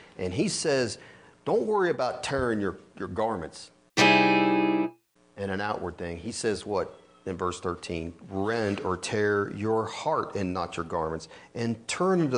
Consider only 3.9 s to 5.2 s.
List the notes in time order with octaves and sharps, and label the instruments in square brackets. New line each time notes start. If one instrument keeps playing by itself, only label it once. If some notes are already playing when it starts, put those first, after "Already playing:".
[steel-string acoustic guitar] C3 G3 D#4 E4 G#4